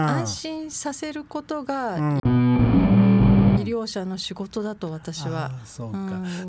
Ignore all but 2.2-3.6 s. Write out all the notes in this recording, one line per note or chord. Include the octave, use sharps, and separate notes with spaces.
B2
C2 A#2
G#1 F#3 G#3 C#4
A#2 G3
G#1 A#2 C#3 G3